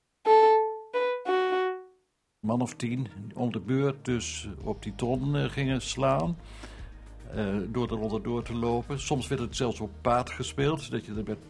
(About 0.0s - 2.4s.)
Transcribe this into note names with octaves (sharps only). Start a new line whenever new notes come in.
A4
B4
F#4